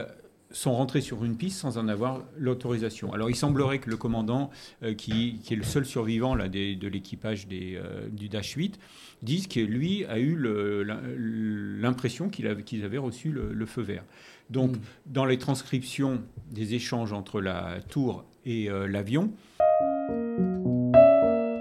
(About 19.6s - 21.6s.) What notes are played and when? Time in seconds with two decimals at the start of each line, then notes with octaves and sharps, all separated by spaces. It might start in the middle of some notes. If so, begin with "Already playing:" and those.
Already playing: D#5 F5
19.80 C#4
20.09 A#3
20.38 F#3
20.65 B2
20.94 C#4 D5 E5
21.22 A#3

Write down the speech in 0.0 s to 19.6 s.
sont rentrés sur une piste sans en avoir l'autorisation. Alors il semblerait que le commandant, euh, qui, qui est le seul survivant là, des- de l'équipage euh, du Dash 8, dise que lui a eu l'impression qu'ils avaient reçu le, le feu vert. Donc Mm. dans les transcriptions des échanges entre la tour et euh, l'avion,